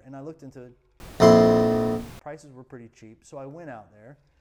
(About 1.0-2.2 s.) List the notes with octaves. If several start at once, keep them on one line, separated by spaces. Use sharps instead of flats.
A#1 F2 E4 C6